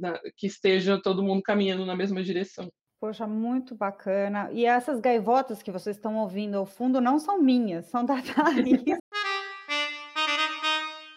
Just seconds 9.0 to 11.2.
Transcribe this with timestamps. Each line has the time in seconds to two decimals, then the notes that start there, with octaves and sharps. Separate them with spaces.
9.14 G#4
9.24 G4
9.70 D4
10.16 D#4
10.27 D4
10.38 D#4
10.63 D#4